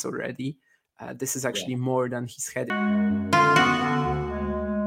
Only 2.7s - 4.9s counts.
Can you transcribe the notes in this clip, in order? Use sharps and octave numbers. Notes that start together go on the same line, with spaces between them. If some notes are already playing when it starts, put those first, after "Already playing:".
Already playing: G#3 F#4
F#2
F#2
D3 F4
B3 F#4
D3
D2
G#3
G#3